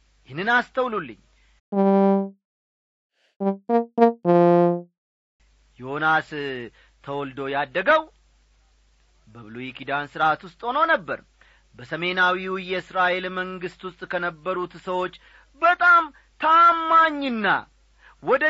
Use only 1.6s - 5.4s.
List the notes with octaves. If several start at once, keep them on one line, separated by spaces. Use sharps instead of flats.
G3
G3
A#3
A#3
F3